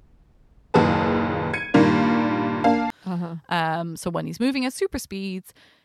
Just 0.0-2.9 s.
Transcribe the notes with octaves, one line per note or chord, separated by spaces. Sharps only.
F#1 D#2 A#2 G#4 B4 A5
G#6 C#7 D#7
G2 A#2 D#3 G3 A#3
A#3 D4 F5 A5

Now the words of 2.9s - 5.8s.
Uh-huh. Um, so when he's moving at super speeds,